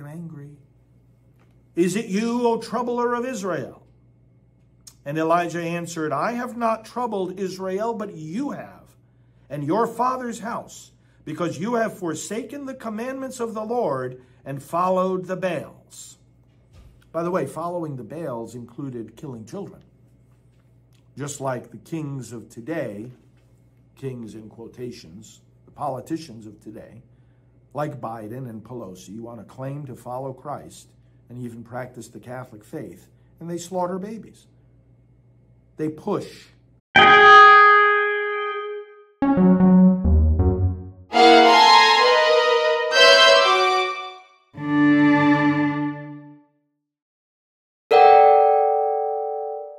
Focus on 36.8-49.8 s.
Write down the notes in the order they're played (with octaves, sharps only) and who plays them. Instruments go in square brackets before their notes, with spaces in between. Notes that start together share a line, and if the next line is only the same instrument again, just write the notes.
[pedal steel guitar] G#4 G5
[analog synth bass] C#4
F#3
F#3
D#2
F#2
[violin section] A#3 E4 G#4 F5 F#5
A4 G#5 A#5 C6
A#4 B4 D#5
B4 C#5 E5 C6 E6 G6
F#4 D6
[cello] D3 D4
[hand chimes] A4 A#4 D5 F#5 G5